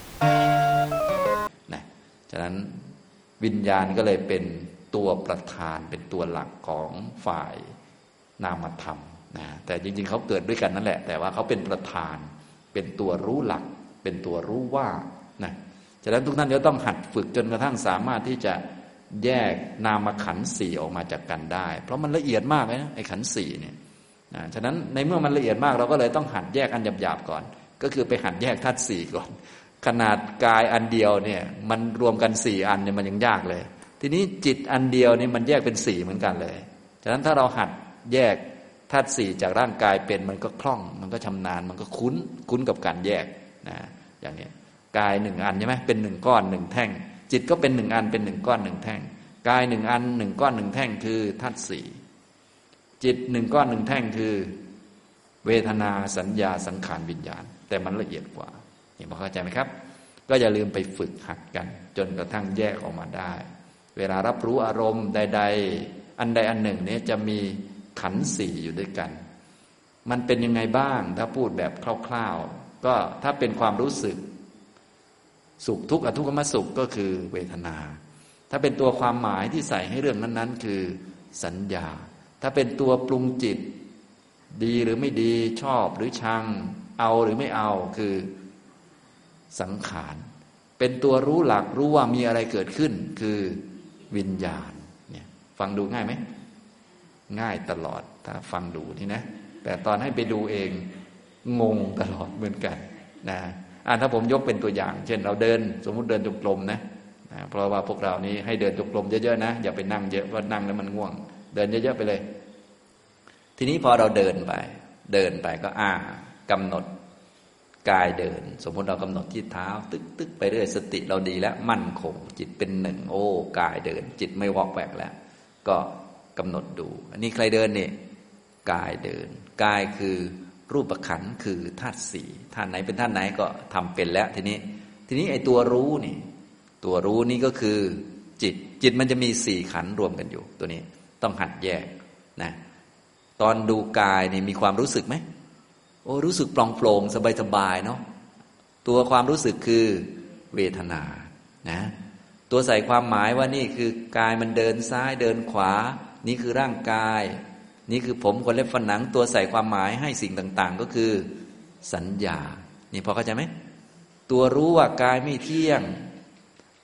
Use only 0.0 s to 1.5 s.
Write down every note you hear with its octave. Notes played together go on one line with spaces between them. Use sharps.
D3 F5
E5
D#5
F#3 D5
C#5
G#3 C5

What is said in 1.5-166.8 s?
นะฉะนั้นวิญญาณก็เลยเป็นตัวประธานเป็นตัวหลักของฝ่ายนามธรรมนะแต่จริงๆเขาเกิดด้วยกันนั่นแหละ แต่ว่าเขาเป็นประธานเป็นตัวรู้หลักเป็นตัวรู้ว่านะฉะนั้นทุกท่านจะต้องหัดฝึกจนกระทั่งสามารถที่จะแยกนามขันสี่ออกมาจากกันได้ เพราะมันละเอียดมากเลยนะไอ้ขันสี่เนี่ยนะฉะนั้นในเมื่อมันละเอียดมากเราก็เลยต้องหัดแยกอันหยาบๆก่อนก็คือไปหัดแยกธาตุสี่ก่อนขนาดกายอันเดียวเนี่ย มันรวมกันสี่อันเนี่ยมันยังยากเลยทีนี้จิตอันเดียวนี่มันแยกเป็นสี่เหมือนกันเลยฉะนั้นถ้าเราหัดแยกธาตุสี่จากร่างกายเป็นมันก็คล่อง มันก็ชำนาญ มันก็คุ้นคุ้นกับการแยกนะอย่างนี้กายหนึ่งอันใช่ไหมเป็นหนึ่งก้อนหนึ่งแท่งจิตก็เป็นหนึ่งอันเป็นหนึ่งก้อนหนึ่งแท่งกายหนึ่งอันหนึ่งก้อนหนึ่งแท่งคือธาตุสี่จิตหนึ่งก้อนหนึ่งแท่งคือเวทนาสัญญาสังขารวิญญาณ แต่มันละเอียดกว่านี่พอเข้าใจไหมครับก็อย่าลืมไปฝึกหัดกัน จนกระทั่งแยกออกมาได้เวลารับรู้อารมณ์ใดๆ อันใดอันหนึ่งนี้จะมีขันสี่อยู่ด้วยกันมันเป็นยังไงบ้างถ้าพูดแบบคร่าวๆ ก็ถ้าเป็นความรู้สึกสุขทุกข์อทุกขมสุขก็คือเวทนาถ้าเป็นตัวความหมายที่ใส่ให้เรื่องนั้น ๆ คือสัญญาถ้าเป็นตัวปรุงจิตดีหรือไม่ดีชอบหรือชังเอาหรือไม่เอาคือสังขารเป็นตัวรู้หลักรู้ว่ามีอะไรเกิดขึ้น คือวิญญาณเนี่ยฟังดูง่ายไหมง่ายตลอดถ้าฟังดูนี่นะแต่ตอนให้ไปดูเองงงตลอดเหมือนกันนะอ่าถ้าผมยกเป็นตัวอย่าง เช่น เราเดินสมมุติเดินจงกรมนะนะเพราะว่าพวกเรานี้ให้เดินจงกรมเยอะๆนะอย่าไปนั่งเยอะเพราะนั่งแล้วมันง่วงเดินเยอะๆไปเลยทีนี้พอเราเดินไปเดินไปก็อ่ากำหนดกายเดิน สมมติเรากำหนดที่เท้า ตึกตึกไปเรื่อยสติเราดีแล้วมั่นคง จิตเป็นหนึ่ง โอ้กายเดิน จิตไม่วอกแวกแล้วก็กำหนดดู อันนี้ใครเดินนี่กายเดินกายคือรูปขันคือธาตุสี่ธาตุไหนเป็นธาตุไหนก็ทำเป็นแล้ว ทีนี้ทีนี้ไอ้ตัวรู้นี่ตัวรู้นี่ก็คือจิตจิตมันจะมีสี่ขันรวมกันอยู่ ตัวนี้ต้องหัดแยกนะตอนดูกายนี่มีความรู้สึกไหมโอ้รู้สึกปลองโปร่งสบายสบายเนาะตัวความรู้สึกคือเวทนานะตัวใส่ความหมายว่านี่คือกายมันเดินซ้ายเดินขวานี่คือร่างกายนี่คือผมคนเล็บฝันหนังตัวใส่ความหมายให้สิ่งต่าง ๆ ก็คือสัญญานี่พอเข้าใจไหมตัวรู้ว่ากายไม่เที่ยง